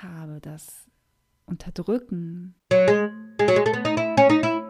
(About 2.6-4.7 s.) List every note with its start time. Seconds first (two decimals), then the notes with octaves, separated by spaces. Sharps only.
2.71 F#3
2.88 G#3
3.39 G#3
3.48 F#3
3.56 G#3
3.66 A3
3.73 B3
3.85 D#4
3.97 E4
4.17 C#4
4.30 D#4
4.43 E4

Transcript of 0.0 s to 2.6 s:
habe, das Unterdrücken,